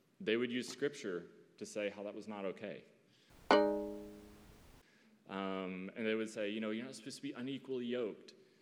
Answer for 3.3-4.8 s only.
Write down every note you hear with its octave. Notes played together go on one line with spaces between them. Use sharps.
G#3 D#4 D5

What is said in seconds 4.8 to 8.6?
Um, and they would say, you know, you're not supposed to be unequally yoked.